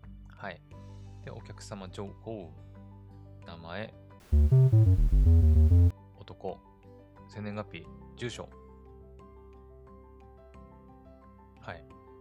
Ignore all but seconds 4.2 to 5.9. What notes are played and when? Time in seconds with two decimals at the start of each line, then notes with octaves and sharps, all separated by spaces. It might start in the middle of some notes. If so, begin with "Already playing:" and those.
4.32 D2
4.51 C3
4.72 A2
4.86 F#2
4.97 D#1
5.11 G1
5.25 E2
5.42 D#2
5.55 D#2
5.70 F2